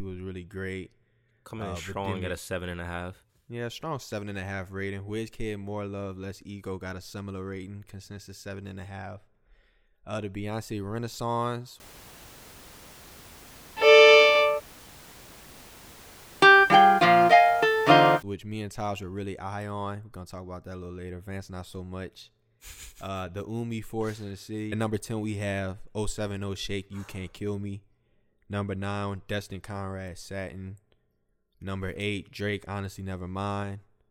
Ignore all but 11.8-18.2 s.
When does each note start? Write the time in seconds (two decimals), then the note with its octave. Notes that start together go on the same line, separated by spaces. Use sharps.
13.79 A4 D5
16.42 G4
16.70 G3 F4 G#4 G5
17.01 A#2 F3 F4
17.29 A#4 D#5 F5 G#5
17.62 A4
17.86 E2 D3 D#4 F4 C5 D#5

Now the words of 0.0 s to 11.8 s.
was really great. Coming uh, strong at a seven and a half. Yeah, strong seven and a half rating. Wizkid, More Love, Less Ego got a similar rating, consensus seven and a half. Uh, the Beyonce Renaissance,